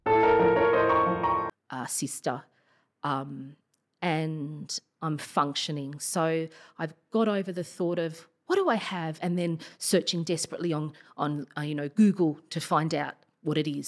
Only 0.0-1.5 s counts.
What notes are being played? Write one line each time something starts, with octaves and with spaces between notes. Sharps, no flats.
A2 A4
A#4
F3 A#4
A#4 C#5
A2 C5 D#5
A#5 C#6
F3
A#5 C#6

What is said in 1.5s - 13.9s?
a sister. um, and I'm functioning. So I've got over the thought of what do I have, and then searching desperately on on uh, you know Google to find out what it is.